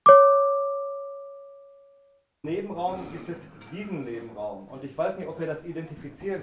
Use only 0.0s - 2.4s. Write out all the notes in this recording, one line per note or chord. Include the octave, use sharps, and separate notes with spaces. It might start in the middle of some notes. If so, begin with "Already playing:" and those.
C#5 D6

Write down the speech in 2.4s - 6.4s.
Nebenraum gibt es diesen Nebenraum. Und ich weiß nicht, ob ihr das identifizieren